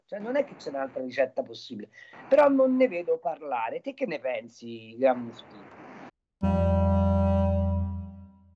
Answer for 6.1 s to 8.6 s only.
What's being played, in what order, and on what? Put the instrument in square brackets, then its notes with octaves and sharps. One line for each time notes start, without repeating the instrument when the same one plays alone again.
[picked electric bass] F2 [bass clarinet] G3